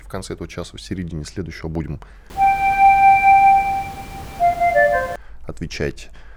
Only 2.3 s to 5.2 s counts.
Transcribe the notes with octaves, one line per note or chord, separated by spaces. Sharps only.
G5
F5
F5
D5
C5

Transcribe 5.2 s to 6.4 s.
отвечать